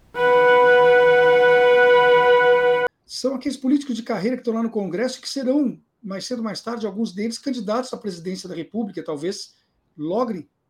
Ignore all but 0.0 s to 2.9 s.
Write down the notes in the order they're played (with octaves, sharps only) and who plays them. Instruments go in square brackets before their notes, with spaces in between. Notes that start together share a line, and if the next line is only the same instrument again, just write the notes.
[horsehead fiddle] B4 F#5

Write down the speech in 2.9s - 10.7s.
são aqueles políticos de carreira que estão lá no Congresso que serão mais cedo ou mais tarde, alguns deles candidatos à presidência da República, talvez logrem